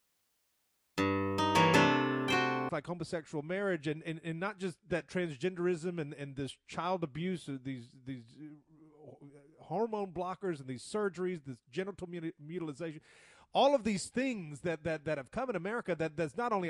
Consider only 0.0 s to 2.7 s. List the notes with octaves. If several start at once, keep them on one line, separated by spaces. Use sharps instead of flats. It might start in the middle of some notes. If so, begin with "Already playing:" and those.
G2
D#4
E3 A#3 C#5
C3 A3 D4 C5
F#4 C5 G5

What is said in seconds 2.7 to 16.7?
like homosexual marriage and, and, and not just that transgenderism and, and this child abuse, uh, these these uh, hormone blockers and these surgeries, this genital mutilation all of these things that, that, that have come in America that, that's not only